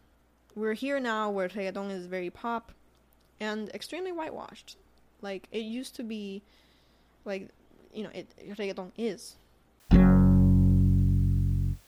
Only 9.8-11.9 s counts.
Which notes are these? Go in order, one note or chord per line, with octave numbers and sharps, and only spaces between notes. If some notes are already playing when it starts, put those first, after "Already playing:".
F#1 F#2 C3 F#3